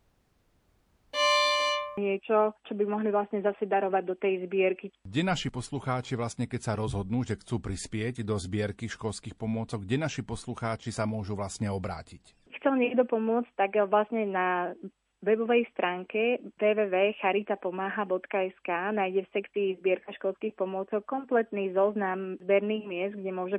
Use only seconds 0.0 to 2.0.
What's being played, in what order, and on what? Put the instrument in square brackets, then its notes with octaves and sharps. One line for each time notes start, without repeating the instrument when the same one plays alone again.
[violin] D5 C6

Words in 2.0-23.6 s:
niečo, čo by mohli vlastne zase darovať do tej zbierky. Kde naši poslucháči vlastne, keď sa rozhodnú, že chcú prispieť do zbierky školských pomôcok, kde naši poslucháči sa môžu vlastne obrátiť? Chcel niekto pomôcť, tak vlastne na webovej stránke www.charitapomaha.sk nájde v sekcii zbierka školských pomôcok kompletný zoznam zberných miest, kde môže